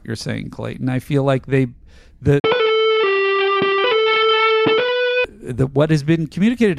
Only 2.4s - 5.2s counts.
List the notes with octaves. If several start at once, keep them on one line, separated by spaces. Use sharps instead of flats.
A4
B4
A4
G4
G4
B4
A4
A4
B4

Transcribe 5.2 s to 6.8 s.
the what has been communicated